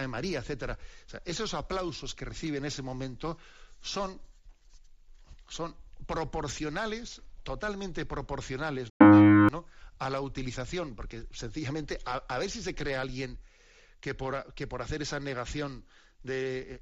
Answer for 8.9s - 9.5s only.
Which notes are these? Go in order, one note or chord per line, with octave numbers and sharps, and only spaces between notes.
G#2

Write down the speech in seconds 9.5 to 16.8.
¿no? A la utilización, porque sencillamente a, ver si se cree alguien que por, que por hacer esa negación de